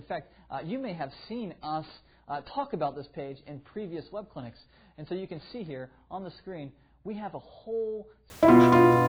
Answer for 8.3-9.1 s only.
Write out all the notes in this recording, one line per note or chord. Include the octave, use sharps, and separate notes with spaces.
E4
B2 F4
F4